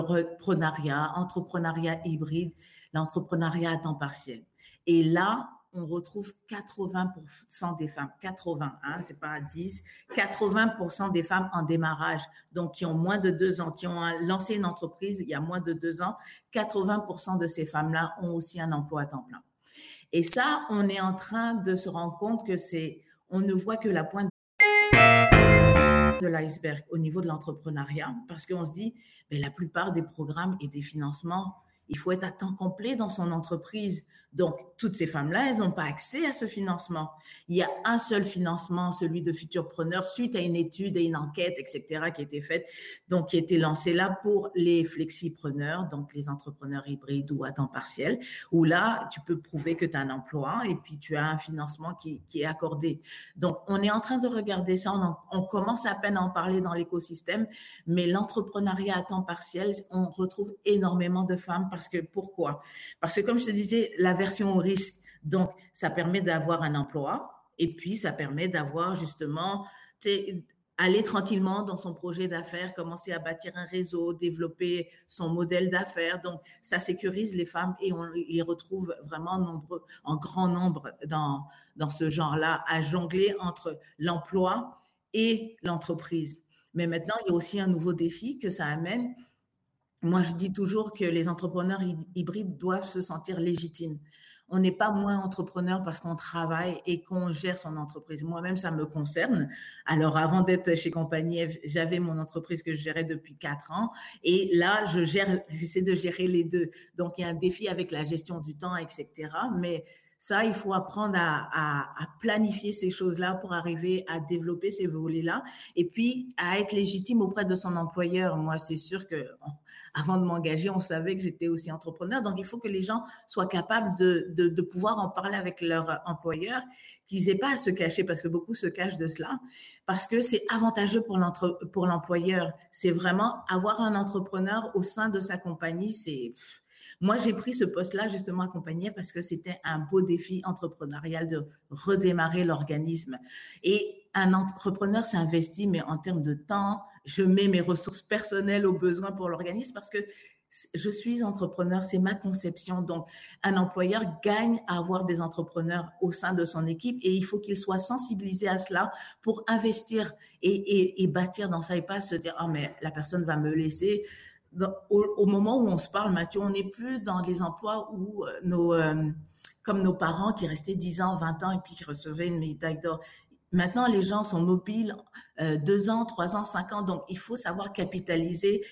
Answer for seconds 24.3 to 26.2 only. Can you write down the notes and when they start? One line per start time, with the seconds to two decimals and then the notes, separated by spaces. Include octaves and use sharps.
24.60 G#4 C7
24.93 A#2 E5 F5
25.32 G#1 E2 A2 C5
25.75 D2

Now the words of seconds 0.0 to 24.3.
entrepreneuriat, entrepreneuriat hybride, l'entrepreneuriat à temps partiel. Et là, on retrouve 80% des femmes, 80, hein, c'est pas 10, 80% des femmes en démarrage, donc qui ont moins de deux ans, qui ont lancé une entreprise il y a moins de deux ans, 80% de ces femmes-là ont aussi un emploi à temps plein. Et ça, on est en train de se rendre compte que c'est, on ne voit que la pointe